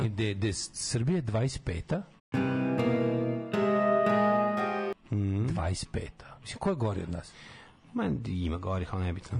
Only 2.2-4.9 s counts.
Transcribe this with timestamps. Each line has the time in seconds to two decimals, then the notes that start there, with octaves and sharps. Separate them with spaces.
2.34 C3 D#3 E3 G3
2.78 B2 A#3
3.53 C3 G#3 D#5 E5
4.06 A#2 G#3 G#4
4.57 F3 F#4 G4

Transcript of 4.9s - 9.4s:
Mhm. 25-a. Mislim, ko je gori od nas? Ma, ima gorih, ali nebitno.